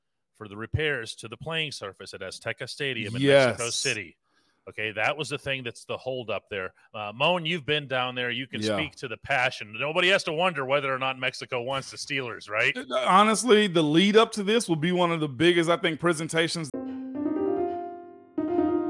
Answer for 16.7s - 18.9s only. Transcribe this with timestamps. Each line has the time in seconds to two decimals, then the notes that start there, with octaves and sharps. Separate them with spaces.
16.74 C4
17.15 D4
17.25 D#4
17.36 G4
17.46 F4
17.56 F4
18.38 D#4
18.48 F4
18.58 D#4
18.68 F4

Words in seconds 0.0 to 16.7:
for the repairs to the playing surface at Azteca Stadium in Mexico City. Okay, that was the thing that's the holdup there. Uh, Moan, you've been down there. You can Yeah. speak to the passion. Nobody has to wonder whether or not Mexico wants the Steelers, right? Honestly, the lead up to this will be one of the biggest, I think, presentations